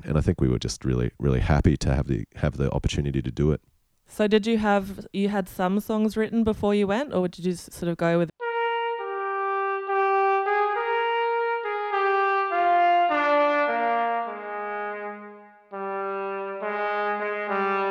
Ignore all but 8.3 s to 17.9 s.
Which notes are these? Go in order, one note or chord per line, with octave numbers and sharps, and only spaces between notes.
A#4
G4
G4
G#4
A#4
G#4
G4
F4
D4
A#3
G#3
G3
G#3
G#3
G3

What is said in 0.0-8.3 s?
and I think we were just really really happy to have the have the opportunity to do it. So did you have you had some songs written before you went, or did you s- sort of go with